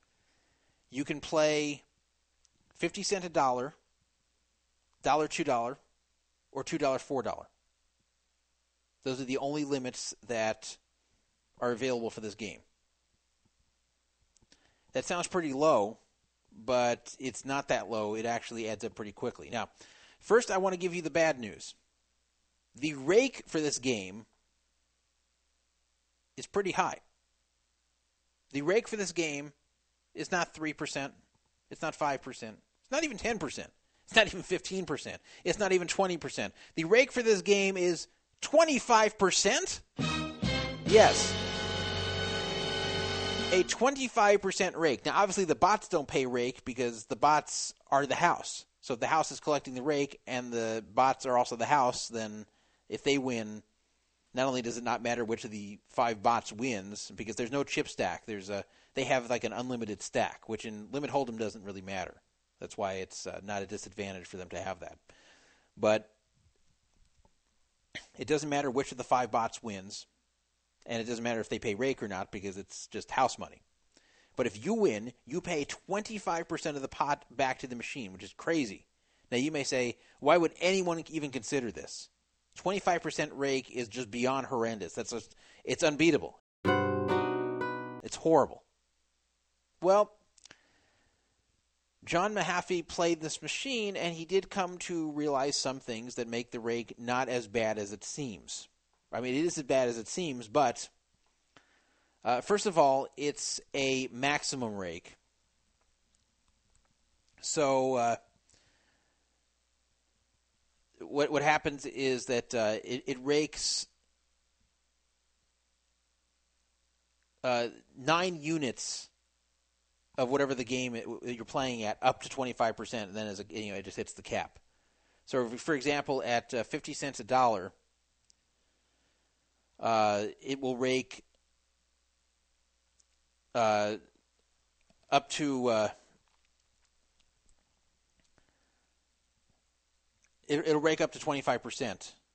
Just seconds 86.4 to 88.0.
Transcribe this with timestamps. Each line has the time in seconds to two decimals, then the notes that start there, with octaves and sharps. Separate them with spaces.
86.65 G2 B2 C5 F#5
87.08 D4 D#4 F#4 D#5
87.61 B4